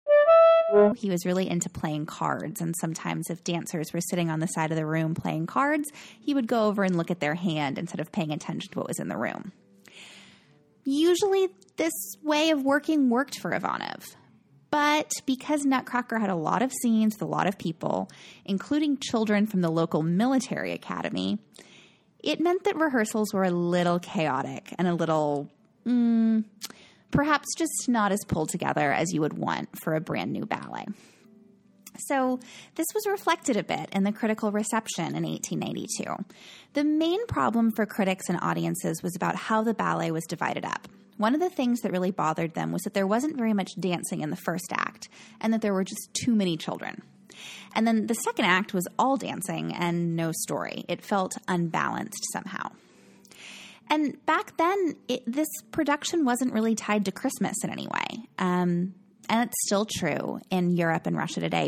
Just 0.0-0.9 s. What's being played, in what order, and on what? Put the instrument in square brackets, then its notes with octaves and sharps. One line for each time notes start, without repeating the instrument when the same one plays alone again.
[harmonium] D5
E5
G#3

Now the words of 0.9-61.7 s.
He was really into playing cards, and sometimes if dancers were sitting on the side of the room playing cards, he would go over and look at their hand instead of paying attention to what was in the room. Usually, this way of working worked for Ivanov. But because Nutcracker had a lot of scenes with a lot of people, including children from the local military academy, it meant that rehearsals were a little chaotic and a little mm, perhaps just not as pulled together as you would want for a brand new ballet. So, this was reflected a bit in the critical reception in 1892. The main problem for critics and audiences was about how the ballet was divided up. One of the things that really bothered them was that there wasn't very much dancing in the first act, and that there were just too many children. And then the second act was all dancing and no story. It felt unbalanced somehow. And back then, it, this production wasn't really tied to Christmas in any way. Um, and it's still true in Europe and Russia today.